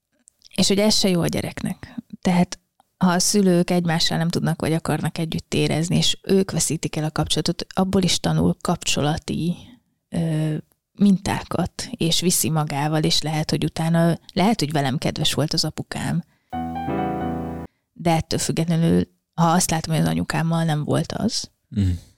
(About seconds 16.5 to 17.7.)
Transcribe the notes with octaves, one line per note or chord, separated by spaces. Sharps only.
E2 F#5
G5
C#3 E3 G3
F#5
E2 F#5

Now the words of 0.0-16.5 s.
és hogy ez se jó a gyereknek. Tehát ha a szülők egymással nem tudnak vagy akarnak együtt érezni, és ők veszítik el a kapcsolatot, abból is tanul kapcsolati ö, mintákat, és viszi magával, és lehet, hogy utána, lehet, hogy velem kedves volt az apukám,